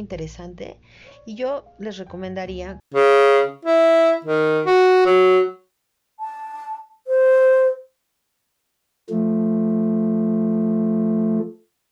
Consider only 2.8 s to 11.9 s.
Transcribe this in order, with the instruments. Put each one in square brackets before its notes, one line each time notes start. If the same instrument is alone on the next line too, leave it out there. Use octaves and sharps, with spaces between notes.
[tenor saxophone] C#3
E4
D#3
F#4
F#3
[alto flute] A5
C5
[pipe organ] F3 A3